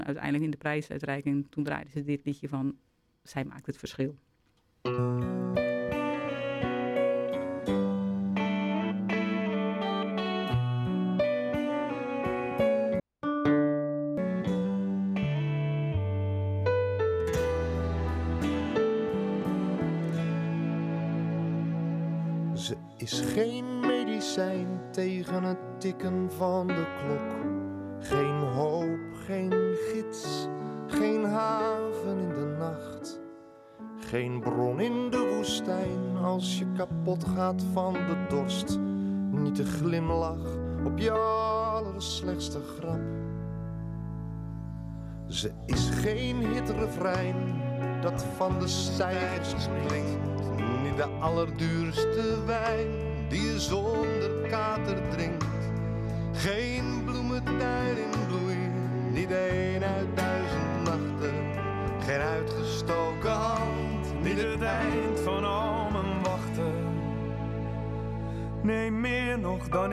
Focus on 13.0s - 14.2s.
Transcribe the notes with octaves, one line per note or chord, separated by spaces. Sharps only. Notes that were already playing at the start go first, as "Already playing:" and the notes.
D4
D3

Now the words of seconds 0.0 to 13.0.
uiteindelijk in de prijsuitreiking, toen draaiden ze dit liedje van Zij maakt het verschil.